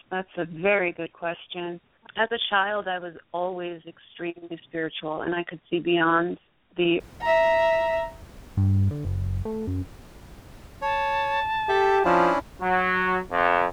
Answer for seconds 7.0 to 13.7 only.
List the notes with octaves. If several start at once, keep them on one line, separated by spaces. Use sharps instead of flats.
E5 A#5
G2
D3
F#1
A3
F#2
C#5 A5
G4 A4 E5
F3 C#4 D4 E4
F#3
F2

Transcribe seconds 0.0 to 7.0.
that's a very good question as a child i was always extremely spiritual and i could see beyond the